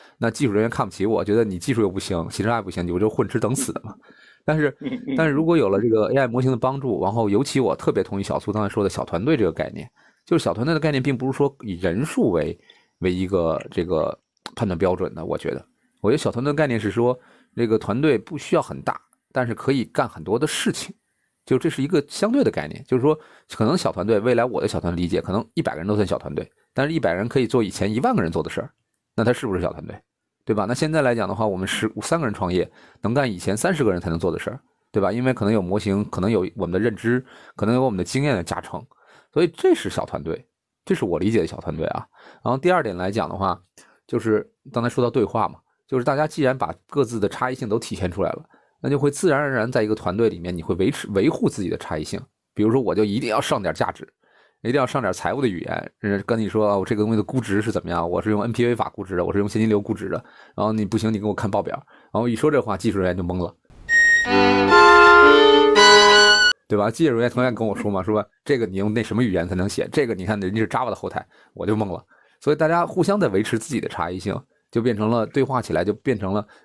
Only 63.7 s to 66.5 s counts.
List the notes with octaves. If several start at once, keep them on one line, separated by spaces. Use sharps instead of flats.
A#6
G2 B3
F4 G#4 A5
D4 A4
G#3 B5 F#6
F#6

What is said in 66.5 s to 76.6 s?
对吧？技术人员同样跟我说嘛，说这个你用那什么语言才能写？这个你看人家是 Java 的后台，我就懵了。所以大家互相在维持自己的差异性，就变成了对话起来就变成了